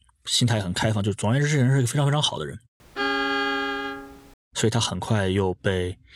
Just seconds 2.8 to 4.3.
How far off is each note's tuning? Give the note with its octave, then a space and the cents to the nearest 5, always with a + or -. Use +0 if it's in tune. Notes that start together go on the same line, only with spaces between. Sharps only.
C#4 +0 G#4 -35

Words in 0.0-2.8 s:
心态很开放，就总而言之，这人是一个非常非常好的人，